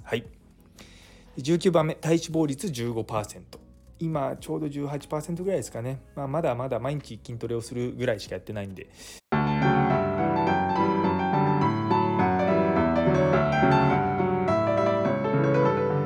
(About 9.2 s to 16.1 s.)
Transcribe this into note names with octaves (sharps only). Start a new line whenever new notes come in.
D2 A5
A5
C#3 F#3 G5
F#5
G2 E5
E3 G3 F#5
A5
F#2 G5
A5
E3 G3 B5
F#2 A5
G5
D3 G3 A5
A5
A2 B5
F#3 A5
F#2 F#5
D5
E3 G3 E5
E2 E5
D5
D3 F#3
C#5
D2 E5
G5
C#3 F#3
A5
G2 F#5
F#3 F#5
A2 E5
D5
G3 E5
D5
C#2 C#5
A4
C#3 E3
C#5
B4
G2 A4
B4
D3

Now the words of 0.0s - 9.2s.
はい。19番目体脂肪率15% 今ちょうど18%ぐらいですかね、まあ、まだまだ毎日筋トレをするぐらいしかやってないんで。